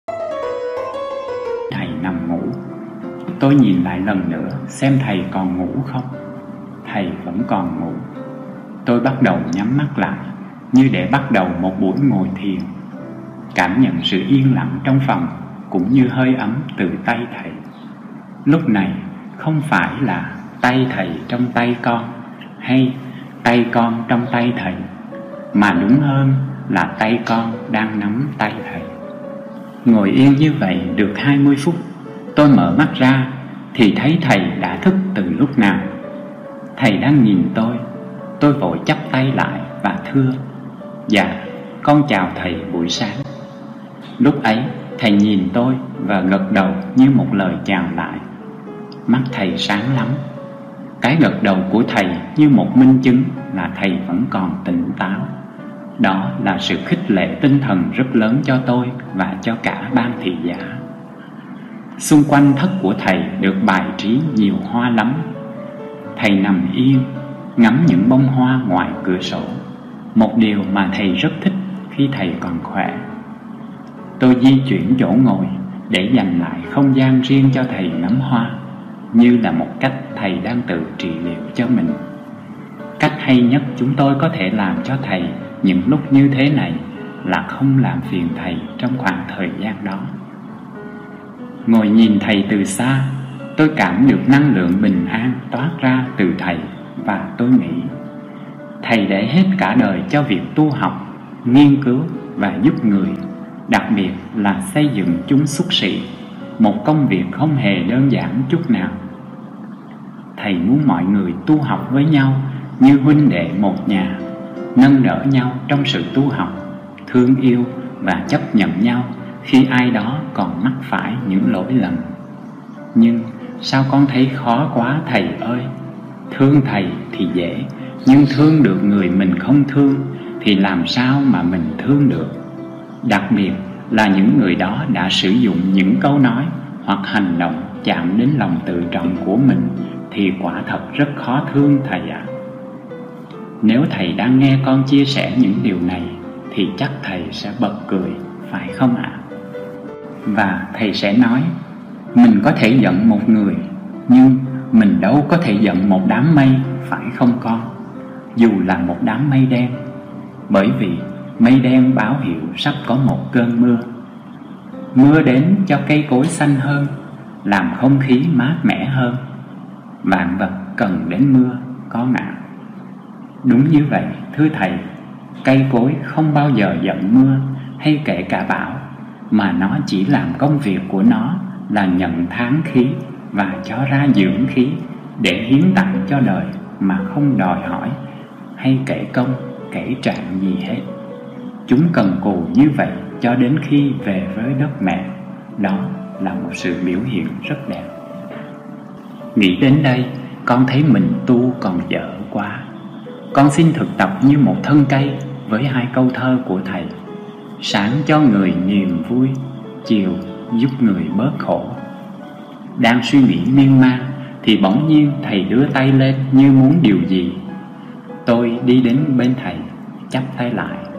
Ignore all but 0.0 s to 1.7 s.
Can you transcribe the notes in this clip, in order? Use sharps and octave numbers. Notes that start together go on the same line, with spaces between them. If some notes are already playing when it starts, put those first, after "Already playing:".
E5
D#5
C#5
B4
C5
C#5
C5
B4
A#4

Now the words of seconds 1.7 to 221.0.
thầy nằm ngủ. Tôi nhìn lại lần nữa xem thầy còn ngủ không. Thầy vẫn còn ngủ. Tôi bắt đầu nhắm mắt lại, Như để bắt đầu một buổi ngồi thiền. Cảm nhận sự yên lặng trong phòng, Cũng như hơi ấm từ tay thầy. Lúc này, không phải là tay thầy trong tay con, Hay tay con trong tay thầy, Mà đúng hơn là tay con đang nắm tay thầy. Ngồi yên như vậy được 20 phút, Tôi mở mắt ra Thì thấy thầy đã thức từ lúc nào. Thầy đang nhìn tôi Tôi vội chắp tay lại và thưa Dạ, con chào thầy buổi sáng. Lúc ấy thầy nhìn tôi và gật đầu như một lời chào lại. Mắt thầy sáng lắm. Cái gật đầu của thầy như một minh chứng là thầy vẫn còn tỉnh táo. Đó là sự khích lệ tinh thần rất lớn cho tôi và cho cả ban thị giả. Xung quanh thất của thầy được bài trí nhiều hoa lắm. Thầy nằm yên, ngắm những bông hoa ngoài cửa sổ. Một điều mà thầy rất thích khi thầy còn khỏe. Tôi di chuyển chỗ ngồi để dành lại không gian riêng cho thầy ngắm hoa, Như là một cách thầy đang tự trị liệu cho mình. Cách hay nhất chúng tôi có thể làm cho thầy những lúc như thế này Là không làm phiền thầy trong khoảng thời gian đó. Ngồi nhìn thầy từ xa, Tôi cảm được năng lượng bình an toát ra từ thầy. Và tôi nghĩ Thầy để hết cả đời cho việc tu học, nghiên cứu và giúp người đặc biệt là xây dựng chúng xuất sĩ một công việc không hề đơn giản chút nào. Thầy muốn mọi người tu học với nhau như huynh đệ một nhà nâng đỡ nhau trong sự tu học thương yêu và chấp nhận nhau khi ai đó còn mắc phải những lỗi lầm. Nhưng sao con thấy khó quá thầy ơi? Thương thầy thì dễ nhưng thương được người mình không thương thì làm sao mà mình thương được đặc biệt là những người đó đã sử dụng những câu nói hoặc hành động chạm đến lòng tự trọng của mình thì quả thật rất khó thương thầy ạ. À. Nếu thầy đang nghe con chia sẻ những điều này thì chắc thầy sẽ bật cười, phải không ạ? À? Và thầy sẽ nói, mình có thể giận một người, nhưng mình đâu có thể giận một đám mây, phải không con? Dù là một đám mây đen, bởi vì Mây đen báo hiệu sắp có một cơn mưa Mưa đến cho cây cối xanh hơn Làm không khí mát mẻ hơn Vạn vật cần đến mưa có à. Đúng như vậy thưa Thầy Cây cối không bao giờ giận mưa hay kể cả bão Mà nó chỉ làm công việc của nó là nhận tháng khí và cho ra dưỡng khí để hiến tặng cho đời Mà không đòi hỏi hay kể công kể trạng gì hết. Chúng cần cù như vậy cho đến khi về với đất mẹ. Đó là một sự biểu hiện rất đẹp. Nghĩ đến đây con thấy mình tu còn dở quá. Con xin thực tập như một thân cây với hai câu thơ của Thầy. Sáng cho người niềm vui, chiều giúp người bớt khổ. Đang suy nghĩ miên man thì bỗng nhiên Thầy đưa tay lên như muốn điều gì Tôi đi đến bên Thầy, chắp tay lại